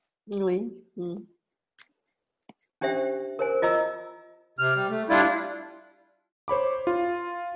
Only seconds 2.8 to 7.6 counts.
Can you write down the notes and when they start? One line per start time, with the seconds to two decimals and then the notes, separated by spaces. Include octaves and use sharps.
2.81 C#4 D4 G4 C5 E5 G5
3.39 A#4 C5 G#5
3.62 F4 D#5 A#5 E6
4.59 C3 F6
4.74 G3
4.89 A3
5.09 G3 D4 E4 F4
6.48 C5 C#5 B5 D6
6.87 F4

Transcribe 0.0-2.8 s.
Oui. Mm.